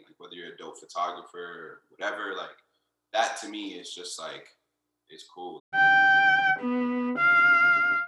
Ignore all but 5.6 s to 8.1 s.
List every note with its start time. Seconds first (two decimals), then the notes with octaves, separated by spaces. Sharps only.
5.75 G5
6.60 B3
7.18 F5